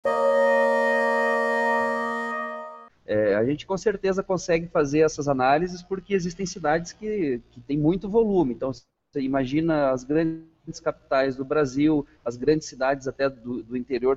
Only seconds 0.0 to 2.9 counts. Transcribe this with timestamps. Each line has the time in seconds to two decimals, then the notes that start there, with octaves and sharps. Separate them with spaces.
0.05 A#3 C#5 D#5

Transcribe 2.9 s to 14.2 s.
é, a gente com certeza consegue fazer essas análises porque existem cidades que, que têm muito volume. Então, você imagina as grandes capitais do Brasil, as grandes cidades até do, do, interior